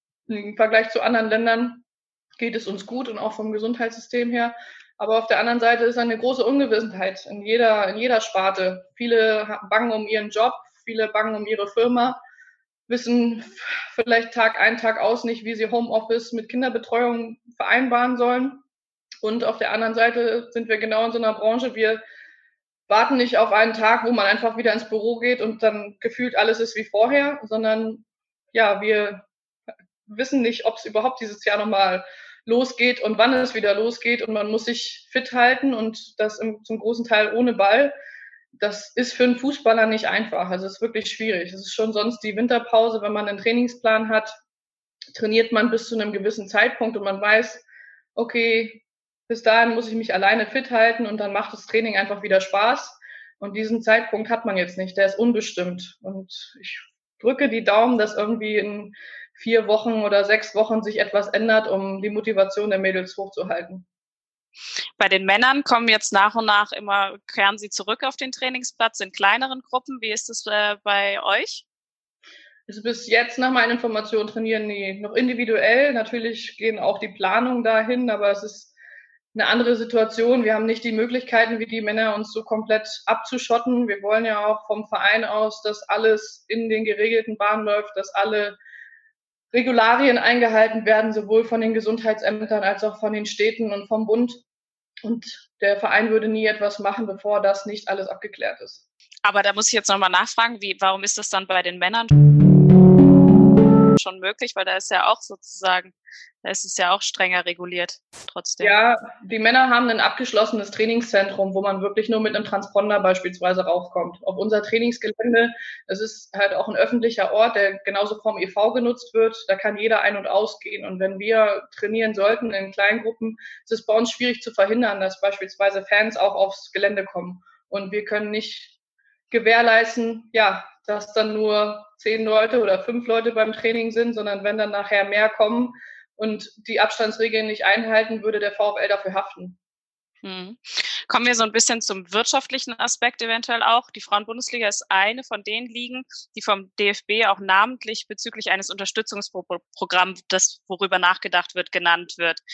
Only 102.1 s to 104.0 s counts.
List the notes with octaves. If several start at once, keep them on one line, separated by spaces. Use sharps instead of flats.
D3
F#3
F#3
C#4
G#3
A4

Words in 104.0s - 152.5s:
schon möglich? Weil da ist ja auch sozusagen da ist es ja auch strenger reguliert trotzdem. Ja, die Männer haben ein abgeschlossenes Trainingszentrum, wo man wirklich nur mit einem Transponder beispielsweise raufkommt. Auf unser Trainingsgelände, das ist halt auch ein öffentlicher Ort, der genauso vom EV genutzt wird. Da kann jeder ein- und ausgehen. Und wenn wir trainieren sollten in kleinen Gruppen, ist es bei uns schwierig zu verhindern, dass beispielsweise Fans auch aufs Gelände kommen. Und wir können nicht gewährleisten, ja, dass dann nur zehn Leute oder fünf Leute beim Training sind, sondern wenn dann nachher mehr kommen, und die Abstandsregeln nicht einhalten, würde der VfL dafür haften. Hm. Kommen wir so ein bisschen zum wirtschaftlichen Aspekt eventuell auch. Die Frauenbundesliga ist eine von den Ligen, die vom DFB auch namentlich bezüglich eines Unterstützungsprogramms, das worüber nachgedacht wird, genannt wird.